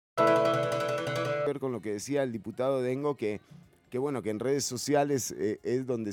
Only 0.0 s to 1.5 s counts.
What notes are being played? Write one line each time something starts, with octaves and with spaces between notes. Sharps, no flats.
D3 A3 E4 B4 E5
E3
D3
E3
D3
E3
D3
E3
D3
E3
D3
E3
D3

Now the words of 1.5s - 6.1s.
ver con lo que decía el diputado Dengo, que, que bueno, que en redes sociales eh, es donde